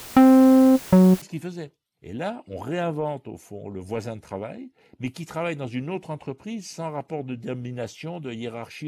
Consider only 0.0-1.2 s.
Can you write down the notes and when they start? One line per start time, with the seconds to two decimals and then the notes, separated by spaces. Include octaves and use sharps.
0.17 C4
0.93 F#3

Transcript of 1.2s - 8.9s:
ce qu'ils faisaient. Et là, on réinvente au fond le voisin de travail, mais qui travaille dans une autre entreprise sans rapport de domination, de hiérarchie,